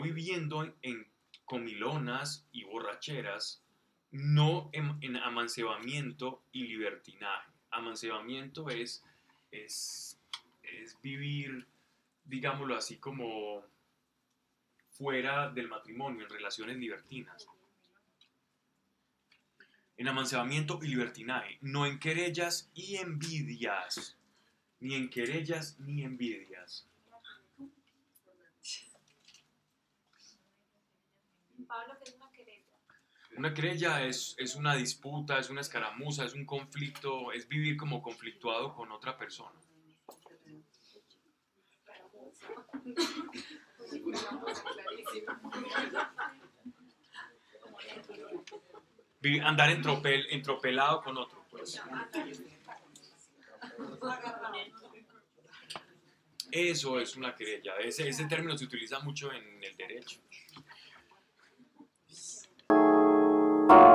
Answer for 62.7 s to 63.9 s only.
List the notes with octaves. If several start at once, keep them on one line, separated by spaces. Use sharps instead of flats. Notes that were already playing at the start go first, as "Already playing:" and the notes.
Already playing: D#3 F#3 A3 G#4 G#5
A2 F#3 A#3 D#4 F4 F5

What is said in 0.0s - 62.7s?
viviendo en, comilonas y borracheras, no en, en amancebamiento y libertinaje. Amancebamiento es, es, es vivir, digámoslo así, como fuera del matrimonio, en relaciones libertinas. En amancebamiento y libertinaje, no en querellas y envidias, ni en querellas ni envidias. Pablo, que es una querella. Una querella es, es una disputa, es una escaramuza, es un conflicto, es vivir como conflictuado con otra persona. Andar entropel, entropelado con otro. Pues. Eso es una querella. Ese, ese término se utiliza mucho en el derecho.